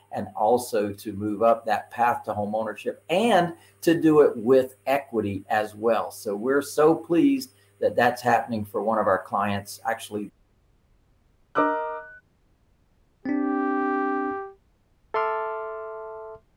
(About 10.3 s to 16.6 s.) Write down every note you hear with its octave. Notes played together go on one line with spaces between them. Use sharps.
A#4 D#5 D6 E6 F#6
C4 D4 G4
A4 E5 A5 C6 D6 F6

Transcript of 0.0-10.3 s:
and also to move up that path to home ownership and to do it with equity as well. So we're so pleased that that's happening for one of our clients actually